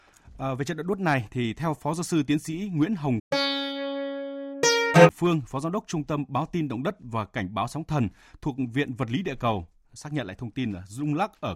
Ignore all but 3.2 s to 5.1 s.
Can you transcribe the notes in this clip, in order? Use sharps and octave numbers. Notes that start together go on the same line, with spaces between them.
C#4
A#4
D#3 E3 G#3